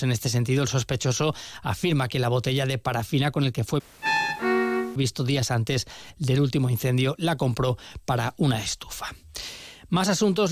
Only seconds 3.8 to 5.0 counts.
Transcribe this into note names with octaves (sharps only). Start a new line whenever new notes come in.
G#5 A5
A#3 F#4